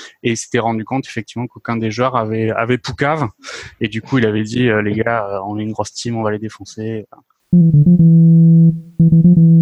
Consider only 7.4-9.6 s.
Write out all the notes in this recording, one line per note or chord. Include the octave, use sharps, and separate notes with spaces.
F3
E3
D3
F3
E3
E3
E3
F3
E3